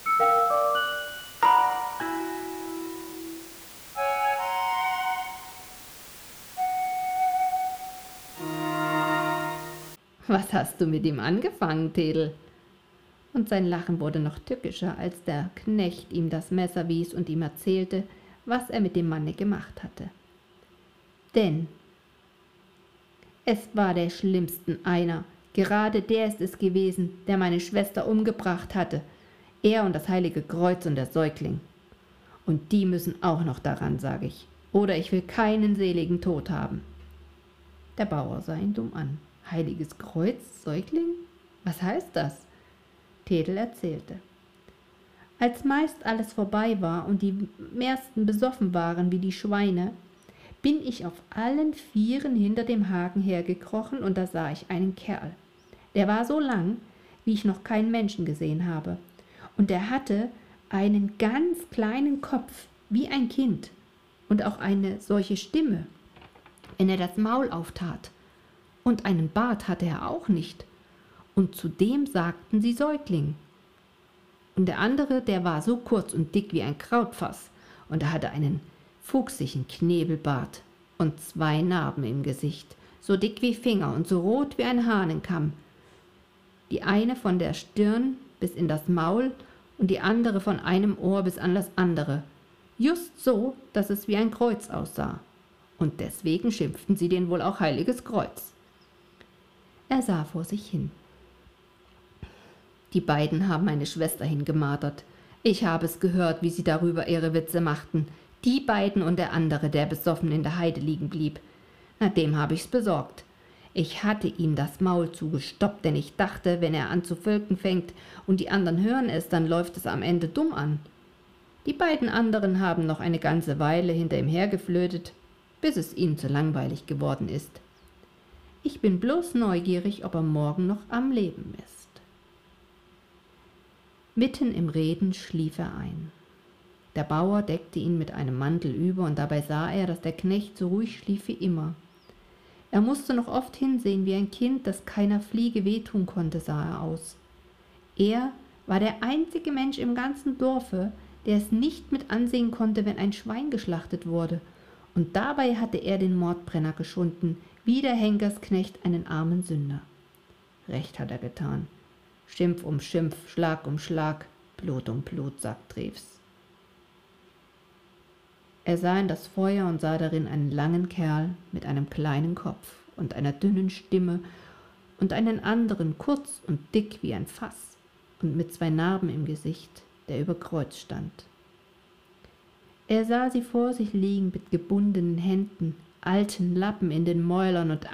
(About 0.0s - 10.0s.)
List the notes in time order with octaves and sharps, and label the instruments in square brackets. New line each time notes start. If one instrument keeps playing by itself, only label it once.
[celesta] E6 C#7
A#4 F5 G5 E6
D5 D6
F#6 F#7
[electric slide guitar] A#4 D5 F#5 [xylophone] A#5 B5
[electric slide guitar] E4 F#4 G#5
[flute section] C#5 F#5 G#5 E6
F#5 A#5 C6
[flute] F#5
[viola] D#3 A#5 [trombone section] F4